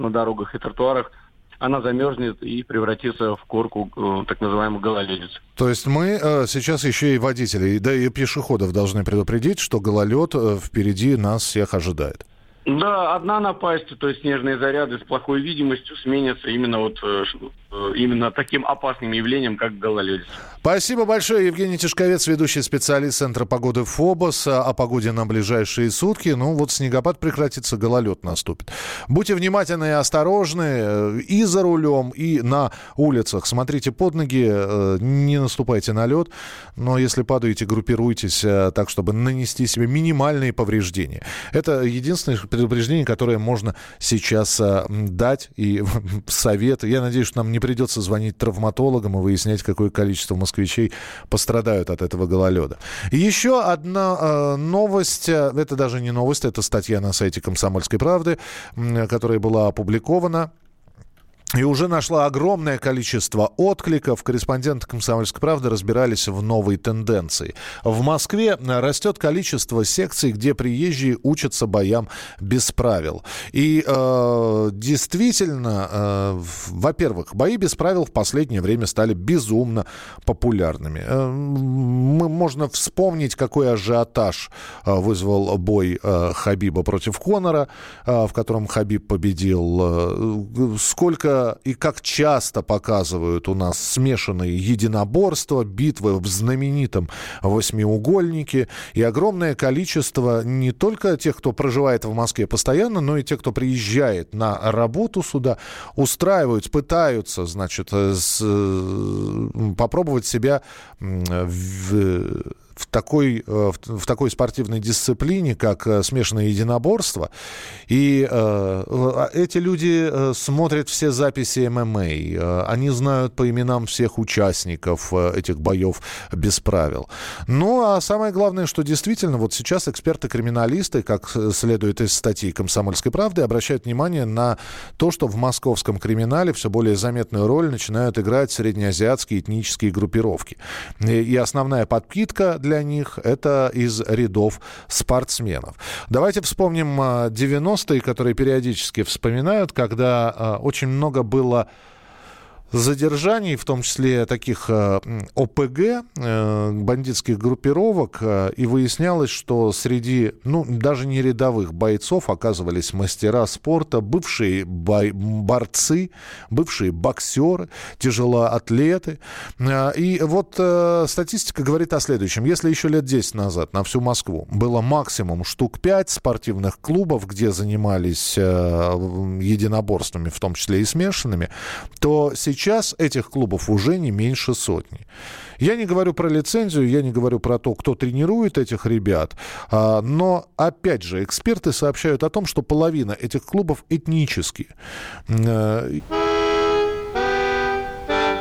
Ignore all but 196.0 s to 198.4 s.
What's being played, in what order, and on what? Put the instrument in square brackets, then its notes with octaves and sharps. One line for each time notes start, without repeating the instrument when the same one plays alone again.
[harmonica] E4 G#4
B3 G4
G3 D4 A4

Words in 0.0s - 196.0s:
на дорогах и тротуарах она замерзнет и превратится в корку э, так называемую гололедицу. То есть мы э, сейчас еще и водителей, да и пешеходов должны предупредить, что гололед э, впереди нас всех ожидает. Да, одна напасть, то есть снежные заряды с плохой видимостью сменятся именно вот э, э, именно таким опасным явлением, как гололедица. Спасибо большое, Евгений Тишковец, ведущий специалист Центра погоды ФОБОС о погоде на ближайшие сутки. Ну вот снегопад прекратится, гололед наступит. Будьте внимательны и осторожны э, и за рулем, и на улицах. Смотрите под ноги, не наступайте на лед, но если падаете, группируйтесь так, чтобы нанести себе минимальные повреждения. Это единственное предупреждение, которое можно сейчас а, дать и совет. Я надеюсь, что нам не придется звонить травматологам и выяснять, какое количество москвичей пострадают от этого гололеда. Еще одна э, новость, это даже не новость, это статья на сайте «Комсомольской правды», которая была опубликована и уже нашла огромное количество откликов. Корреспонденты «Комсомольской правды» разбирались в новой тенденции. В Москве растет количество секций, где приезжие учатся боям без правил. И э, действительно, э, во-первых, бои без правил в последнее время стали безумно популярными. Э, мы, можно вспомнить, какой ажиотаж э, вызвал бой э, Хабиба против Конора, э, в котором Хабиб победил. Э, сколько и как часто показывают у нас смешанные единоборства, битвы в знаменитом восьмиугольнике и огромное количество не только тех, кто проживает в Москве постоянно, но и тех, кто приезжает на работу сюда, устраивают, пытаются, значит, с, попробовать себя в в такой, э, в такой спортивной дисциплине, как э, смешанное единоборство. И э, эти люди смотрят все записи ММА. Они знают по именам всех участников этих боев без правил. Ну, а самое главное, что действительно вот сейчас эксперты-криминалисты, как следует из статьи «Комсомольской правды», обращают внимание на то, что в московском криминале все более заметную роль начинают играть среднеазиатские этнические группировки. И основная подпитка для них это из рядов спортсменов. Давайте вспомним 90-е, а, которые периодически вспоминают, когда а, очень много было задержаний, в том числе таких э, ОПГ, э, бандитских группировок, э, и выяснялось, что среди, ну, даже не рядовых бойцов оказывались мастера спорта, бывшие бой, борцы, бывшие боксеры, тяжелоатлеты. И вот статистика говорит о следующем. Если еще лет 10 назад на всю Москву было максимум штук 5 спортивных клубов, где занимались единоборствами, в том числе и смешанными, то сейчас Сейчас этих клубов уже не меньше сотни. Я не говорю про лицензию, я не говорю про то, кто тренирует этих ребят, а, но, опять же, эксперты сообщают о том, что половина этих клубов этнические. Э,